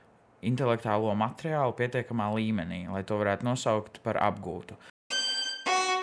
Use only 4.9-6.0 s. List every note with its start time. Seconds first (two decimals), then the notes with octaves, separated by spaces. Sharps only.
5.10 G6
5.65 F#4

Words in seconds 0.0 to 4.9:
intelektuālo materiālu pietiekamā līmenī, lai to varētu nosaukt par apgūtu.